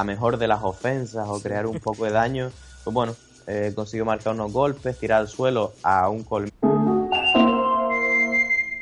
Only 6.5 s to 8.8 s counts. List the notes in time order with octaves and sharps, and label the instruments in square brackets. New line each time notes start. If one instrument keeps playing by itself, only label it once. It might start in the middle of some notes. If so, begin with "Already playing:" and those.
[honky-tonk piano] D3 A3 G#4
F#4
[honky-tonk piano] F#5 E7 [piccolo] F7
[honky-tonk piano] A#3 E4 C5 [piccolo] C6
[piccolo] C7